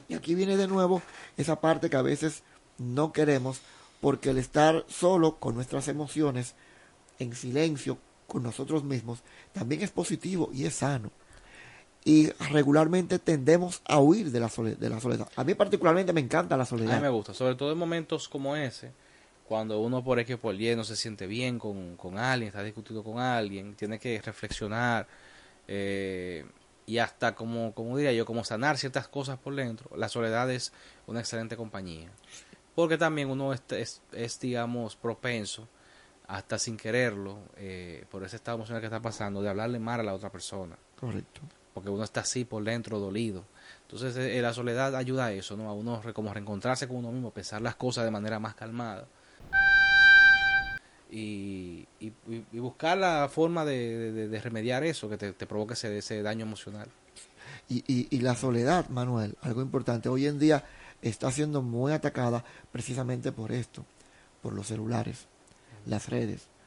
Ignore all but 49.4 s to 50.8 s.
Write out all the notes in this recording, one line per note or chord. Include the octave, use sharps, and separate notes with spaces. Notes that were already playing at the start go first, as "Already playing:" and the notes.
G5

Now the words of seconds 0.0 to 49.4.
Y aquí viene de nuevo esa parte que a veces no queremos porque el estar solo con nuestras emociones, en silencio con nosotros mismos, también es positivo y es sano. Y regularmente tendemos a huir de la, sole- de la soledad. A mí particularmente me encanta la A soledad. mí me gusta, sobre todo en momentos como ese, cuando uno por X por Y no se siente bien con, con alguien, está discutiendo con alguien, tiene que reflexionar eh, y hasta como, como diría yo, como sanar ciertas cosas por dentro. La soledad es una excelente compañía. Porque también uno es, es, es, digamos, propenso, hasta sin quererlo, eh, por ese estado emocional que está pasando, de hablarle mal a la otra persona. Correcto. Porque uno está así por dentro, dolido. Entonces eh, la soledad ayuda a eso, ¿no? A uno re- como reencontrarse con uno mismo, pensar las cosas de manera más calmada